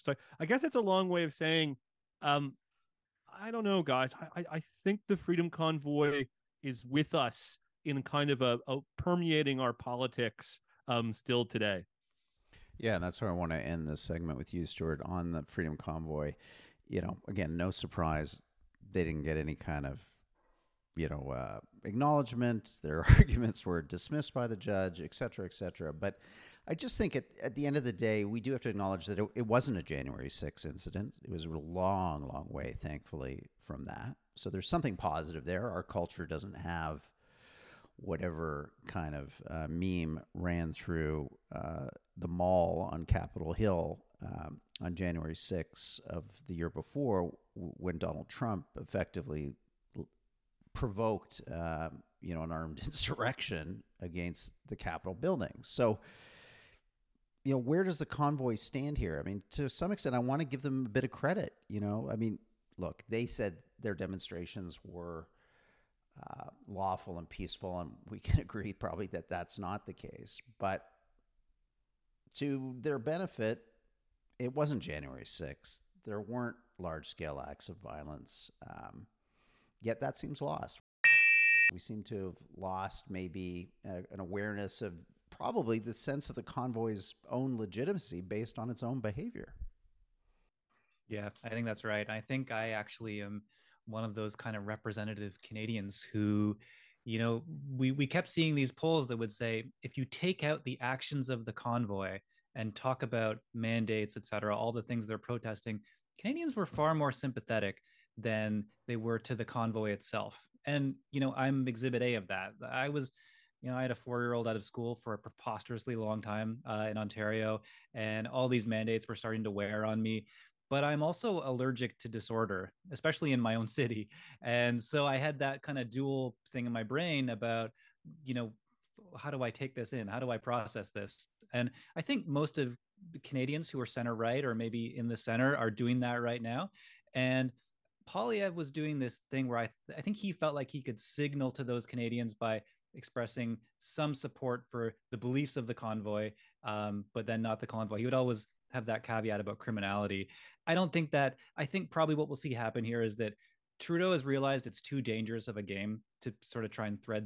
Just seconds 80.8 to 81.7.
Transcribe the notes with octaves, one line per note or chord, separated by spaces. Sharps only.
A#6 D7 E7